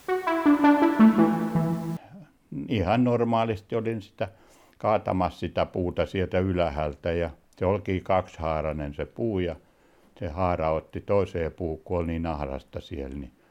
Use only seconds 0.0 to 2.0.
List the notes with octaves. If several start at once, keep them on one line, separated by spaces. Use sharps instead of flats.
F#4
E4
D4
D4
E4
A3
E3
E3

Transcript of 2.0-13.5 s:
ihan normaalisti olin sitä kaatamassa sitä puuta sieltä ylhäältä ja se olikin kaksihaarainen se puu ja se haara otti toiseen puuhun, kun oli niin ahdasta siellä, niin,